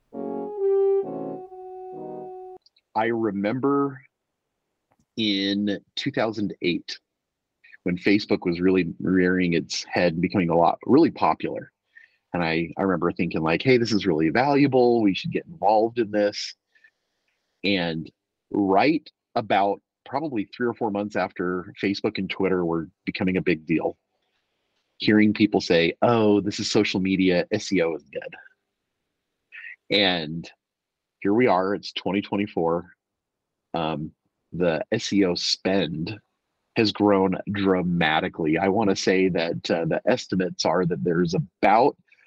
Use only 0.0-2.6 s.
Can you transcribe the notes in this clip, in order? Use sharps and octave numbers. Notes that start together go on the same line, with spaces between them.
A2 F#3 A#3 C#4 G#4
G4
C3 E3 A3 C#4 F#4
F#4
D#3 G3 B3 D#4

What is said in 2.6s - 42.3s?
I remember in 2008 when Facebook was really rearing its head and becoming a lot really popular. And I, I remember thinking like, hey, this is really valuable. We should get involved in this. And right about probably three or four months after Facebook and Twitter were becoming a big deal, hearing people say, oh, this is social media, SEO is dead. And here we are, it's 2024. Um, the SEO spend has grown dramatically. I want to say that uh, the estimates are that there's about